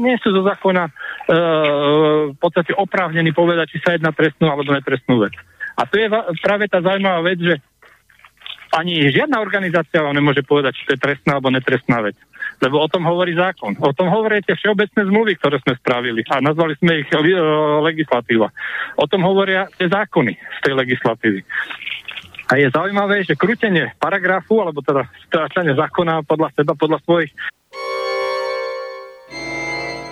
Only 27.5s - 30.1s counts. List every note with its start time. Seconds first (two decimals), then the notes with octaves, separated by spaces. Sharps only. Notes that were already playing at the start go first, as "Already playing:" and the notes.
27.74 G4 A#4 C5 D5 C#6
29.30 A#1 C#3 E4 C7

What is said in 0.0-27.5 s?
nie sú zo zákona e, v podstate oprávnení povedať, či sa jedná trestnú alebo netrestnú vec. A to je práve tá zaujímavá vec, že ani žiadna organizácia vám nemôže povedať, či to je trestná alebo netrestná vec. Lebo o tom hovorí zákon. O tom hovoria tie všeobecné zmluvy, ktoré sme spravili a nazvali sme ich e, legislatíva. O tom hovoria tie zákony z tej legislatívy. A je zaujímavé, že krútenie paragrafu, alebo teda stráčanie zákona podľa seba, podľa svojich,